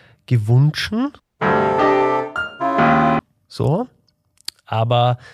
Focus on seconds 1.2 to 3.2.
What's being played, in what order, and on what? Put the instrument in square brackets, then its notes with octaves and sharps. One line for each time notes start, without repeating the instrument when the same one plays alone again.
[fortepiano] D2 G2 [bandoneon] C3 A4
[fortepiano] D4 G4 D#5
F6
[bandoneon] C#3 E4 F4
[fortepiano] A#1 D#2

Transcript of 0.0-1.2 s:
gewünscht,